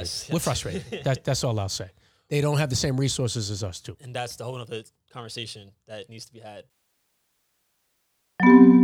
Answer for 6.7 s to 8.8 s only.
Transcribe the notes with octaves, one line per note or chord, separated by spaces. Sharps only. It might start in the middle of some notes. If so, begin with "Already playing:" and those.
F#3 B3 C4 G4